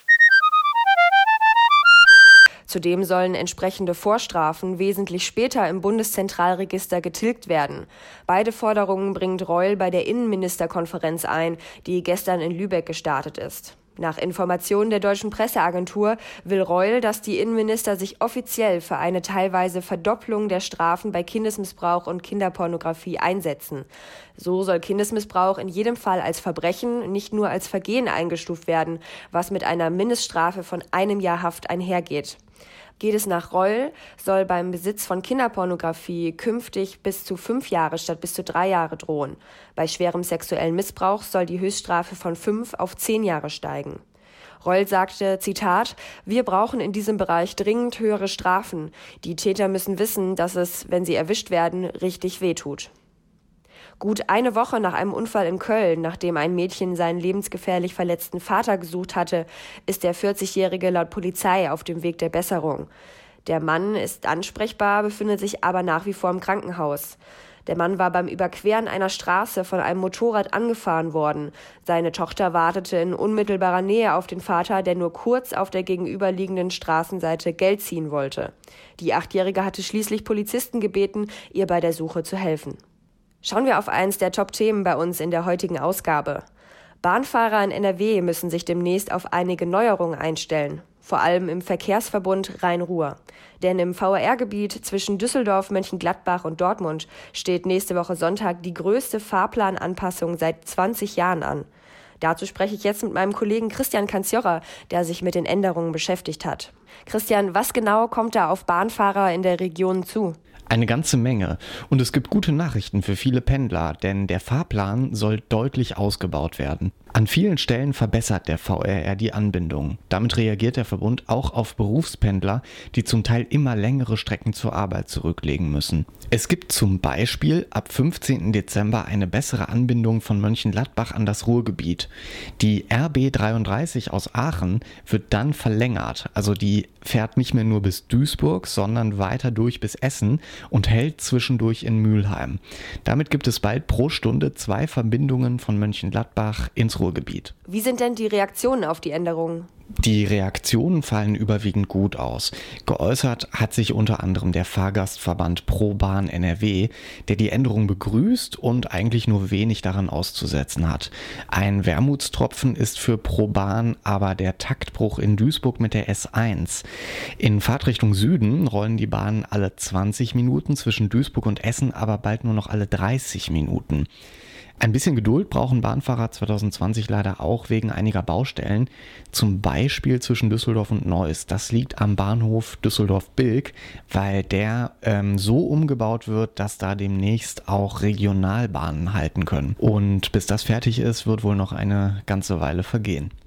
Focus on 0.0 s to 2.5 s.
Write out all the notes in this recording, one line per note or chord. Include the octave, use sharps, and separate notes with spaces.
A#6
A#6
G6
D#6
D#6
D6
A#5
G5
F5
G5
A5
A5
A#5
D6
F6
G6